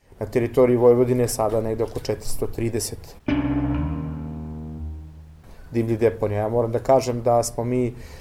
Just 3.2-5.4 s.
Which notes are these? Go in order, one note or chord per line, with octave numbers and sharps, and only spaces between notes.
C2 C3 C#4 D4
D#2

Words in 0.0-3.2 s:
Na teritoriji Vojvodine sada negde oko 430